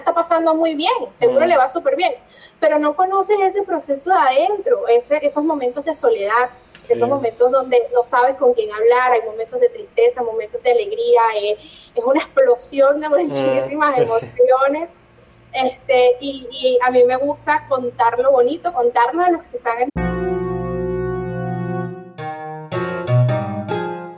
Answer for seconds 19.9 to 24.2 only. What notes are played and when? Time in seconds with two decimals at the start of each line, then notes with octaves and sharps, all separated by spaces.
19.96 B1 F3 F#4
22.18 D#3
22.72 F#2 F3 F#3
23.07 B2
23.28 G#2 G3 D#4
23.68 F3 G#4